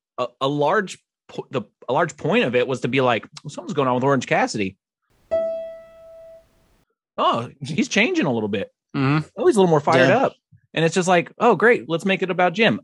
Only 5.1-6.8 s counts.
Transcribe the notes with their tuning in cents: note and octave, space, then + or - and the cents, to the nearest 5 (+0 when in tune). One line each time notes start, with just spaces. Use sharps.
E5 -10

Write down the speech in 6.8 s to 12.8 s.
Oh, he's changing a little bit. Mm-hmm. Oh, he's a little more fired Yeah. up. And it's just like, oh, great, let's make it about Jim.